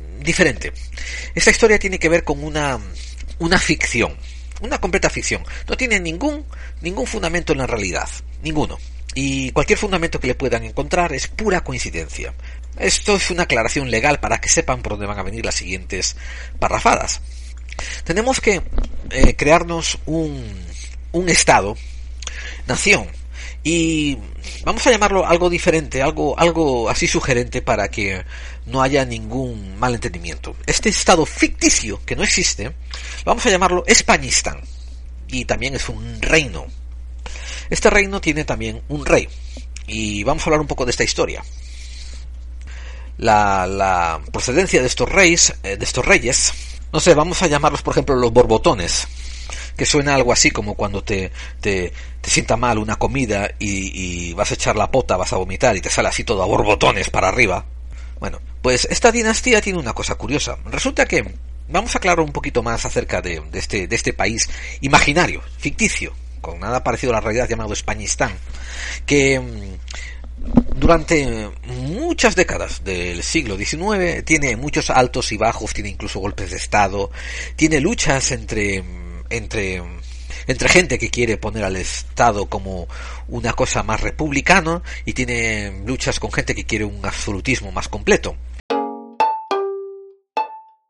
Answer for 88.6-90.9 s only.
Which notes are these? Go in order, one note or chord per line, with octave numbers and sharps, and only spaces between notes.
A#3 C#4 G#4
A5
G4
A5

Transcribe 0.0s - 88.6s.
diferente. Esta historia tiene que ver con una, una ficción, una completa ficción. No tiene ningún, ningún fundamento en la realidad. Ninguno. Y cualquier fundamento que le puedan encontrar es pura coincidencia. Esto es una aclaración legal para que sepan por dónde van a venir las siguientes parrafadas. Tenemos que eh, crearnos un, un Estado, nación, y vamos a llamarlo algo diferente, algo, algo así sugerente para que no haya ningún malentendimiento. Este estado ficticio que no existe, vamos a llamarlo Españistán. Y también es un reino. Este reino tiene también un rey. Y vamos a hablar un poco de esta historia. La, la procedencia de estos reyes, eh, de estos reyes, no sé, vamos a llamarlos por ejemplo los borbotones que suena algo así como cuando te, te, te sienta mal una comida y, y, vas a echar la pota, vas a vomitar y te sale así todo a borbotones para arriba. Bueno, pues esta dinastía tiene una cosa curiosa. Resulta que vamos a aclarar un poquito más acerca de, de, este, de este país imaginario, ficticio, con nada parecido a la realidad llamado Españistán, que mm, durante muchas décadas del siglo XIX tiene muchos altos y bajos, tiene incluso golpes de Estado, tiene luchas entre entre entre gente que quiere poner al Estado como una cosa más republicana y tiene luchas con gente que quiere un absolutismo más completo.